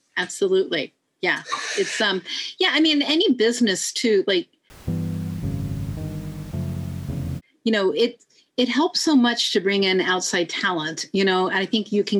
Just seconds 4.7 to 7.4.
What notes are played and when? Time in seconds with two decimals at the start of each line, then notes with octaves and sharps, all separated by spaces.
4.87 G2 E3 G3 B3
5.43 G#1 F#2 C#3
5.97 G1 G2 D#3
6.53 F#2 C#3 F3 A3
7.09 F1 E2 C#3